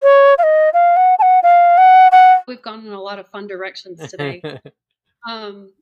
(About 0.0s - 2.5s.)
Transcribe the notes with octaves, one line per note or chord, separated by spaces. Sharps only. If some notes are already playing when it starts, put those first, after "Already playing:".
C#5
F5
D#5
F5
F#5
A5
F#5
F5
F#5
F#5